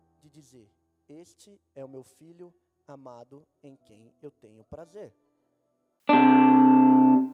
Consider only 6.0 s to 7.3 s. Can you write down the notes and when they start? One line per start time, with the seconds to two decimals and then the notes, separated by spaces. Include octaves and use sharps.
6.09 C3 D4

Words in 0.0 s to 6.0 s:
de dizer: Este é o meu filho amado em quem eu tenho prazer.